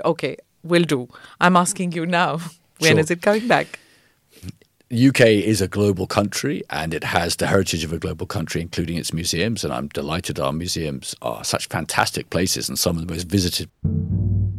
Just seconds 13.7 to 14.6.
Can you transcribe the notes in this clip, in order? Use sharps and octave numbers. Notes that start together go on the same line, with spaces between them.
F#2 D#3 E3 A3
A#1 G2 A#2 F3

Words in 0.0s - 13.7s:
okay will do I'm asking you now when is Sure. it coming back UK is a global country and it has the heritage of a global country, including its museums. And I'm delighted our museums are such fantastic places and some of the most visited